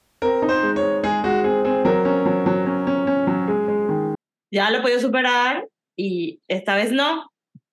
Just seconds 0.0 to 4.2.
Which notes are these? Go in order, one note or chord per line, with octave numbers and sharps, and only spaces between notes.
C4 A#4
D#4
C5
G#3
C#5
G#3
G#3 G#4
G#3 F#4
C4 G#4
C4 G#4
F#3 A#4
C#4
F#3
F#3
C#4
C#4
C#4
F#3
G#3 G#4
G#3
D#3